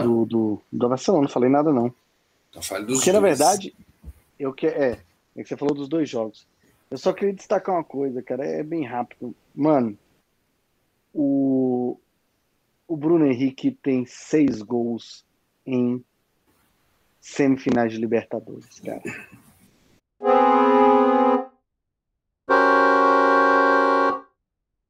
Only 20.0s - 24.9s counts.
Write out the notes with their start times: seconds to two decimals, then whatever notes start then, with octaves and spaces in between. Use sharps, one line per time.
20.23 B3 C4 G#4
22.49 C#4 F#4 G4 A#4 C5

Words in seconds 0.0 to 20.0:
do, do, do Barcelona, não falei nada, não. Então fale dos Porque, na dois. verdade, eu que é, é que você falou dos dois jogos. Eu só queria destacar uma coisa, cara, é bem rápido. Mano, o, o Bruno Henrique tem seis gols em semifinais de Libertadores, cara.